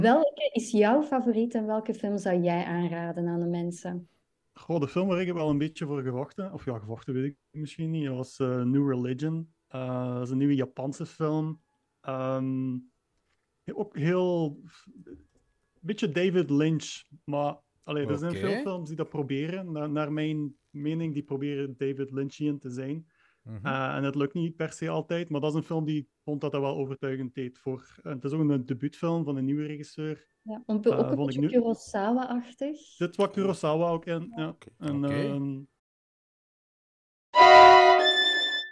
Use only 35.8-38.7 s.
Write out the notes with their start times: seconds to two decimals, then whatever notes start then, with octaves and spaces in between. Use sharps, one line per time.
37.35 F#4 D#5 F5 B5
38.00 A6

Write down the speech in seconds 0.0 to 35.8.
welke is jouw favoriet en welke film zou jij aanraden aan de mensen? Goh, de film waar ik heb wel een beetje voor gevochten, of ja, gevochten weet ik misschien niet, dat was eh, New Religion. Eh, dat is een nieuwe Japanse film. Ehm, ook heel... Een beetje David Lynch, maar allee, er zijn veel films die dat proberen. Naar, naar mijn mening, die proberen David Lynchian te zijn. Mhm. Eh, en het lukt niet per se altijd, maar dat is een film die ik vond dat dat wel overtuigend deed. Voor, eh, het is ook een debuutfilm van een nieuwe regisseur. Ja, ook Eh, ook een beetje nu- Kurosawa-achtig. Zit wat Kurosawa ook in. Ja. En, ehm,